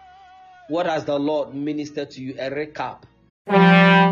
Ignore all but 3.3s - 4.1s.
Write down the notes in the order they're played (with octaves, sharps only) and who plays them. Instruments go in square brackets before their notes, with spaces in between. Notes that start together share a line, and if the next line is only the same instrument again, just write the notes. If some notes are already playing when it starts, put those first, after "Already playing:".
[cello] F3 [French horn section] G3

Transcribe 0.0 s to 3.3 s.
What has the Lord ministered to you? A recap.